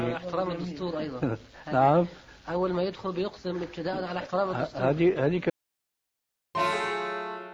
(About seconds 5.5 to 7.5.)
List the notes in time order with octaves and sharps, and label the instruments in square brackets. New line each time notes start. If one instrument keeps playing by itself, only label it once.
[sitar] F#3 A3 F4 [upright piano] C6
[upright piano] G#4